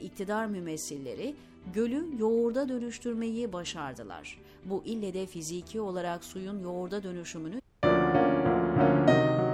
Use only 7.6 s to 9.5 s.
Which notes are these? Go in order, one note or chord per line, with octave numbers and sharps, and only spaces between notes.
D2 D3 F3 A#3 C#4 D5
D2 D3 F3 A#3 C#4
D2 D3 F3 A#3 C#4
D2 D3 F3 A#3 C#4
C3 D#3 F#3 D#5
F#3